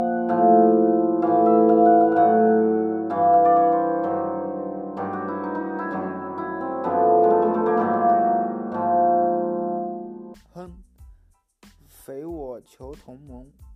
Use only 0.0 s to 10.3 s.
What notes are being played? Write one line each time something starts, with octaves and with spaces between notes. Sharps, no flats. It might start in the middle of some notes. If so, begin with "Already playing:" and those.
Already playing: A#2 F3 D#5 F#5
A2 F3 F5
A2 E3 F5
E5
F5
F#5
F5
A2 F#3 F5 F#5
G2 E3 F5
F5
D5
C#5
C5
G2 D#3 F#3
G2 D#3 F#3 G4
F#4
E4
D#4
D#4
E4
F#2 D#3 F#3
E4
C4
F#2 D3 F3 B3
G#3
A3
G#3
A3
A#3
G#2 D#3 F#3 E4
F4
F#4
G#2 F3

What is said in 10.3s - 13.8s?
亨。匪我求同盟，